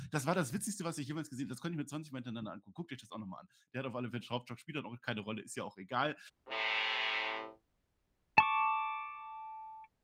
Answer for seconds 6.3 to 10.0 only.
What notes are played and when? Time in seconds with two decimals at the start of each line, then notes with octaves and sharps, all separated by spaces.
6.48 A2 C3
8.38 A5 C#6 D6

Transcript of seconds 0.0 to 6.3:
Das war das Witzigste, was ich jemals gesehen habe. Das konnte ich mir 20 Mal hintereinander angucken. Guckt euch das auch nochmal an. Der hat auf alle Fälle Schraubstock, spielt dann auch keine Rolle, ist ja auch egal.